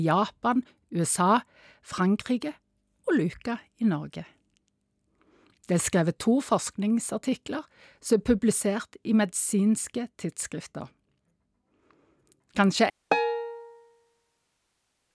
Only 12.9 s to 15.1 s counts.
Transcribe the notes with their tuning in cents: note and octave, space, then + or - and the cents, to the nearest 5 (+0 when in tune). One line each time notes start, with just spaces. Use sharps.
A#4 +0 G#5 +20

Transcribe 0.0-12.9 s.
Japan, USA, Frankrike og Luka i Norge. Det er skrevet to forskningsartikler som er publisert i medisinske tidsskrifter. Kanskje